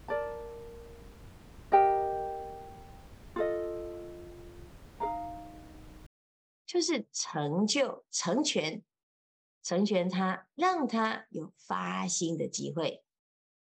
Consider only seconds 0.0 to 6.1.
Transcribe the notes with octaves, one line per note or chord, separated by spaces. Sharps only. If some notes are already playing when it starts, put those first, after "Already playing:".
A#4 D5 A5
G4 A#4 D#5 G5
F4 A4 D#5
D#4 A#4 F5 A#5